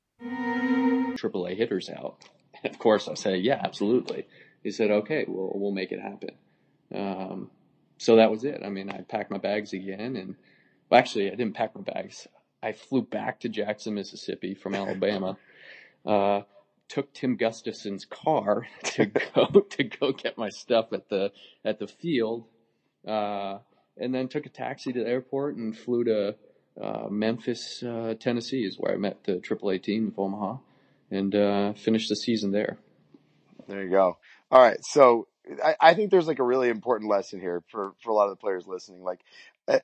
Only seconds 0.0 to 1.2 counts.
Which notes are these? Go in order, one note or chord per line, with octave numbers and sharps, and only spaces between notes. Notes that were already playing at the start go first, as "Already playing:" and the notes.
B3 C4 A#4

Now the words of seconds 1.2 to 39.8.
AAA hitters out?" And of course, I say, "Yeah, absolutely." He said, "Okay, we'll we'll make it happen." Um, so that was it. I mean, I packed my bags again, and well, actually, I didn't pack my bags. I flew back to Jackson, Mississippi from Alabama. Uh, took Tim Gustafson's car to go to go get my stuff at the at the field, uh, and then took a taxi to the airport and flew to uh, Memphis, uh, Tennessee, is where I met the AAA team of Omaha, and uh, finished the season there. There you go. All right, so I, I think there's like a really important lesson here for for a lot of the players listening. Like, I,